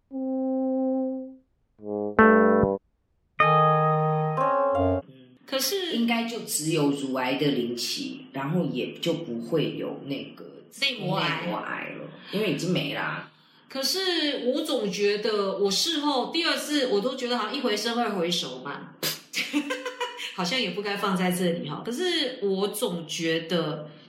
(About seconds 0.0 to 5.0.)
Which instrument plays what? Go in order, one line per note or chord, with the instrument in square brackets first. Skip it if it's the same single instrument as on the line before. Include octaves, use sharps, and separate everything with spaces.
[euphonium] C4
G#2
[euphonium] G2 [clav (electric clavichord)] A3
[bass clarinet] D#3 [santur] A4 G#5 [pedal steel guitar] D#5
[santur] C4 C#4
[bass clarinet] F#2 [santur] F5